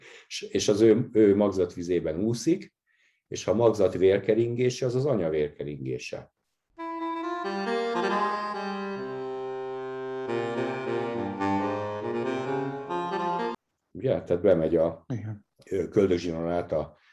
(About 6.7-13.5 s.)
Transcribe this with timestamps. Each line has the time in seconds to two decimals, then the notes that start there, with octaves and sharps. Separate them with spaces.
6.79 E4
7.01 E4
7.16 E4
7.23 F4
7.44 G3
7.66 A#3
7.95 F3
8.02 G3
8.10 G#3
8.54 G3
8.97 C3
10.28 A#2
10.57 C3
10.86 A#2
11.15 G2
11.40 G2
11.59 G#2
12.02 A#2
12.13 A#2
12.24 C3
12.46 C#3
12.89 F3
13.11 G3
13.19 F3
13.39 A#3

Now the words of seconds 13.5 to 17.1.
Ugye? Tehát bemegy a köldögzsinon át a